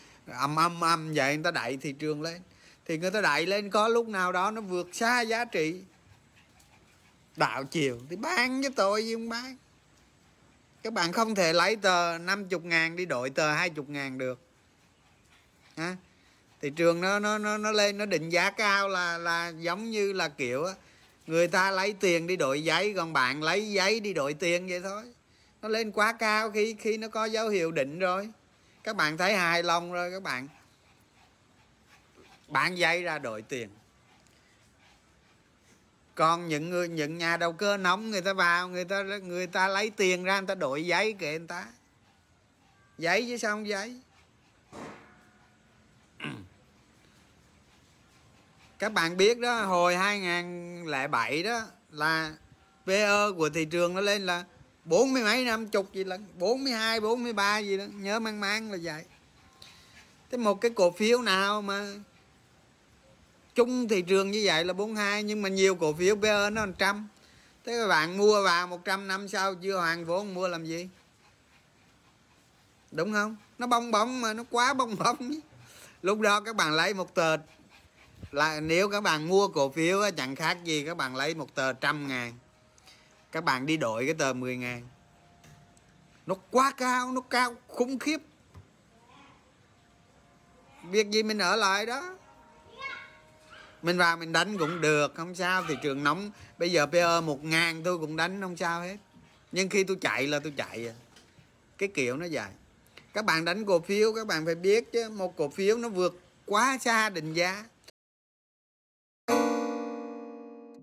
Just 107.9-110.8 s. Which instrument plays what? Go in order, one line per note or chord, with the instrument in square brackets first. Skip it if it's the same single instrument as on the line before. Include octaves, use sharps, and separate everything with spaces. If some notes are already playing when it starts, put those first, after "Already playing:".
[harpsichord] A#3 C#4 D4 B4